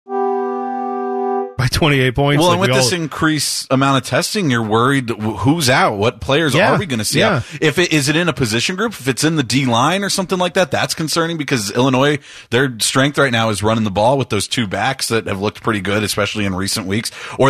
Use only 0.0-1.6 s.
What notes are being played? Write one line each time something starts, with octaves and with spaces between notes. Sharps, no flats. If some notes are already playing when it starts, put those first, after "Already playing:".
B3 G4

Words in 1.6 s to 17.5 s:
by 28 points. Well, Like and with we this all- increased amount of testing, you're worried who's out, what players Yeah, are we going to see yeah. out? If it is it in a position group, if it's in the D line or something like that, that's concerning because Illinois, their strength right now is running the ball with those two backs that have looked pretty good, especially in recent weeks, or